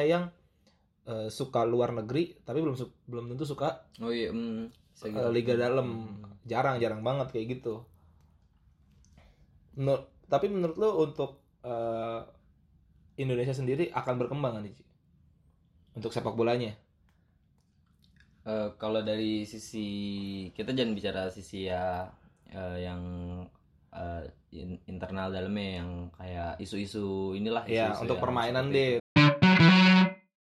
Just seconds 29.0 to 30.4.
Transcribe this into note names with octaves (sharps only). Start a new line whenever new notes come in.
D3
F#3
E3
F#3